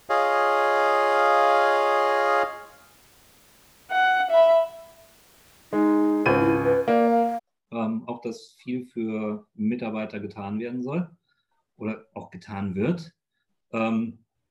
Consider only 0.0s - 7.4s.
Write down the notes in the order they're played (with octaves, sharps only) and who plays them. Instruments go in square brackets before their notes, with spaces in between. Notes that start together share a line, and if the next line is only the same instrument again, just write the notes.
[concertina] F4 G#4 C#5 D#5 F5
[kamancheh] F#5
E5 B5
[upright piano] G#3 [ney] D#4
[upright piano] G#1 C#2 D#7 [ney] C5
[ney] E4
B4
[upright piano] A#3 [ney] D5
[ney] F5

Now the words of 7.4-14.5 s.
Ähm, auch, dass viel für Mitarbeiter getan werden soll oder auch getan wird. Ähm,